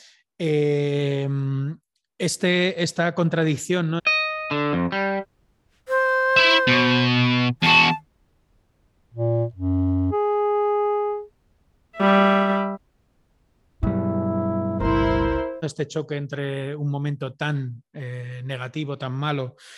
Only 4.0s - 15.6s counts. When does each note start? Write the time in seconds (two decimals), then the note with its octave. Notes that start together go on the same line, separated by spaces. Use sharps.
4.07 D#5
4.51 D3
4.73 F2
4.92 G3
5.89 C5
6.37 E4 E5
6.67 B2
7.62 E2 F#4 A5
9.14 A#2
9.54 F#2
10.12 G#4
11.97 G3 E5
13.83 G2 B2 F#3 G3 E4
14.80 G1 C#2 E4 A#4 C5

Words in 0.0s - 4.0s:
Eh, este, esta contradicción, ¿no?